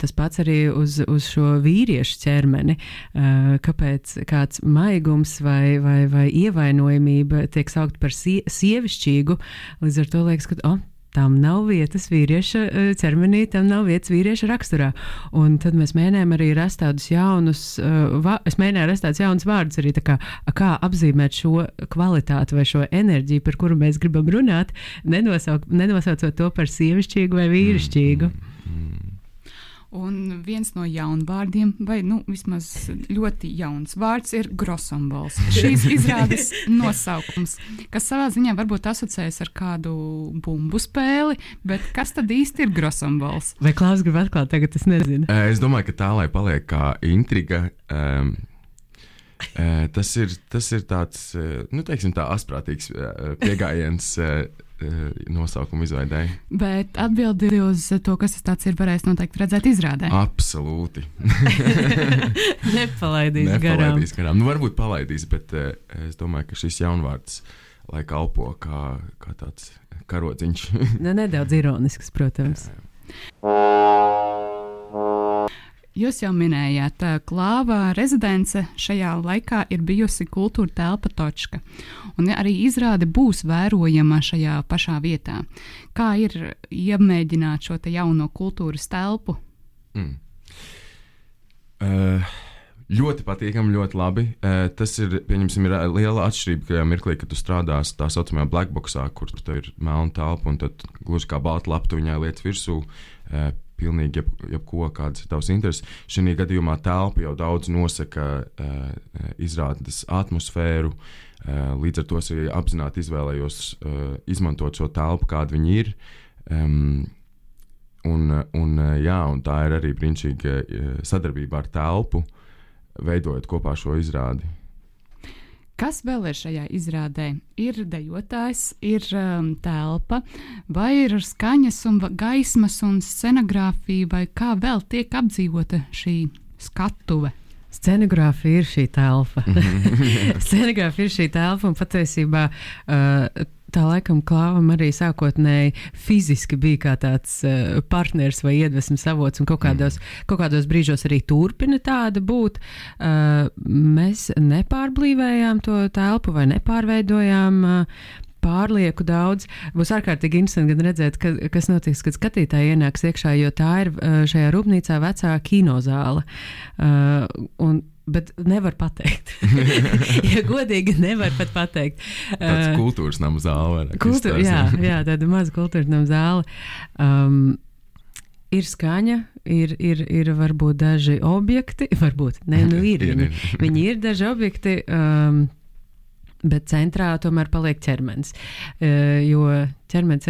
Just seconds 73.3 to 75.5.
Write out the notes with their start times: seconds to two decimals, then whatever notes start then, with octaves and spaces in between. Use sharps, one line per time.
73.45 G#2
74.93 G#2